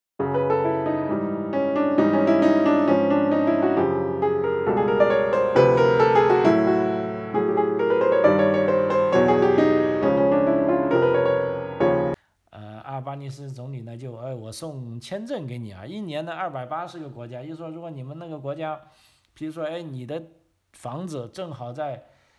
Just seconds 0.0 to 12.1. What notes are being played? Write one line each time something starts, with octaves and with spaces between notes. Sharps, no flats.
F#2 C#3 F#3
B4
A4
E4
D#4
G#2 E3 G3
C#4
D4
G#2 E3 G3 D#4
C#4
E4
D#4
D4
G#2 F3 C#4
D4
D#4
E4
F#4
F#2 C#3 F3 G4
G#4
A#4
C#2 B2 G3 A4
G#4
A#4
D5
C#5
C5
D2 C3 F3 B4
A#4
A4
G#4
F#4
A2 F#3 E4
F#4
A2 F#3 G#4
G4
G#4
A#4
B4
C5
C#5
G2 D#3 G3 D5
C#5
C#5
C5
C5
E2 B2 F#3 C#5
G#4
G4
D#4
C#2 C#3 F3 C#4
C#4
D4
E4
F4
F2 C3 F3 A#4
B4
C#5
C#5
D#2 C#3 F3 C#5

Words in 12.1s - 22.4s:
呃，阿尔巴尼斯总理呢就，哎，我送签证给你啊，一年呢二百八十个国家，就说如果你们那个国家，比如说，哎，你的房子正好在，